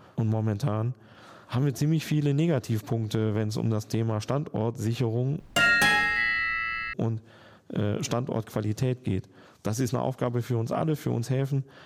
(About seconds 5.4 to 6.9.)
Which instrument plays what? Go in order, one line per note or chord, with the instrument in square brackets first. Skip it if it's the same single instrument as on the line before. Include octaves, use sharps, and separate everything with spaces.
[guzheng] F5 [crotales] G#6 A#6 E7
[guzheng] G#5 [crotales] E6 C7
[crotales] B6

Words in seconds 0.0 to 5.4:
Und momentan haben wir ziemlich viele Negativpunkte, wenn es um das Thema Standortsicherung